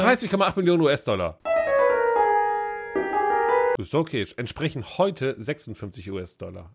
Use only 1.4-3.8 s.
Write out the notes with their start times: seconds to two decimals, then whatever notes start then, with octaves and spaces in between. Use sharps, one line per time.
1.45 E5
1.56 D#5
1.67 C#5
1.79 B4
1.90 A#4
2.16 G#4
2.96 G4
3.13 G#4
3.30 A#4
3.49 B4